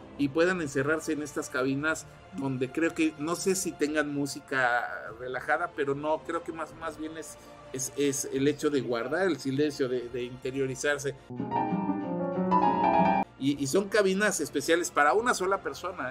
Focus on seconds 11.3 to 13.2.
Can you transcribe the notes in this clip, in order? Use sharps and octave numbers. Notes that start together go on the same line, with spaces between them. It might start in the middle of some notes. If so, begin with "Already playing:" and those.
Already playing: B2
G#3
A#5
D#4 G5 A5
G3
D4
F3
C#4
F#3
D#4 A5 B5
G#5 A#5
G#3
A#5
E4 G5 A5
G#5 A#5
G3
G5 A5